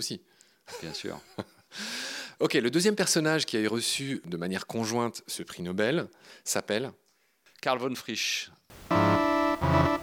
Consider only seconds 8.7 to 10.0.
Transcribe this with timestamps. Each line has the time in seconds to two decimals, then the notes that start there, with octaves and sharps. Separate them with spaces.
8.91 G#2 F3 D4 E4
9.61 F2 C#3 E3
9.73 D4 E4
9.85 D4 E4